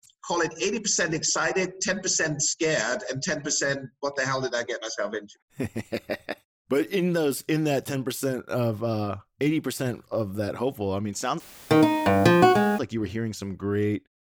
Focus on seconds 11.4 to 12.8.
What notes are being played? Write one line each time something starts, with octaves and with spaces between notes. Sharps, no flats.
D#3
D#4
G2
F3
F#4
G#3